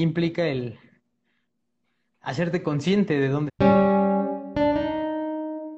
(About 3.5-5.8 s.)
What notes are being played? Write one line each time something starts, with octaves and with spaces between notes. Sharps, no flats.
G3 C#4
D4
D#4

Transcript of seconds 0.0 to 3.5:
implica el hacerte consciente de dónde